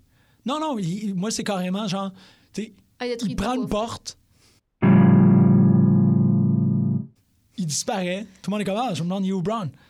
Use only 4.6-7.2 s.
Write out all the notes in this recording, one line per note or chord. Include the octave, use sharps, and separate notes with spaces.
A2 C#3 F3 G3